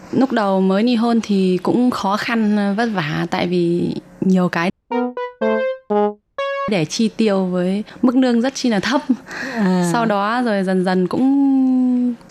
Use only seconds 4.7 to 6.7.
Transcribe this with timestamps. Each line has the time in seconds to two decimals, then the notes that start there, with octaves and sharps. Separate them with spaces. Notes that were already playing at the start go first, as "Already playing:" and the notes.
4.91 B3 A#4
5.17 B4
5.41 A3 C5
5.91 G#3
6.38 C#5